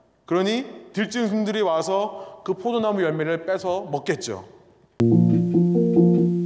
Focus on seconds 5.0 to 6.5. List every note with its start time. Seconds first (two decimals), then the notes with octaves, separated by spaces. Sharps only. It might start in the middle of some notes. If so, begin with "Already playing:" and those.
Already playing: A#2
5.11 F3
5.32 F3
5.54 F3
5.75 A#3
5.96 F3
6.17 F3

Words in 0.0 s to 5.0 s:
그러니 들짐승들이 와서 그 포도나무 열매를 뺏어 먹겠죠.